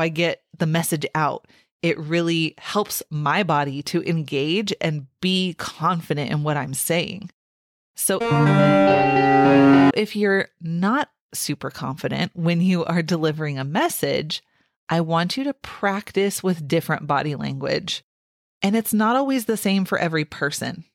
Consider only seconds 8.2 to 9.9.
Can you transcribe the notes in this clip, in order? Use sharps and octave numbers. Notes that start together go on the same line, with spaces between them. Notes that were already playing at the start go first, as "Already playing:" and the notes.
Already playing: A#3
D3
G3
D4
C#3 G4
G4
C#4
F#4